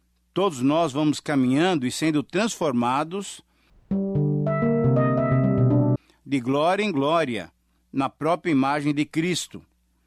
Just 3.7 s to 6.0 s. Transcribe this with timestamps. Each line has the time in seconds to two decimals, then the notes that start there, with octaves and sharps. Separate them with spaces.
3.91 G3
4.15 D3
4.47 E5
4.62 A#3
4.84 C3
4.96 D#5
5.17 E5
5.32 C3
5.44 G3
5.58 B2
5.70 D4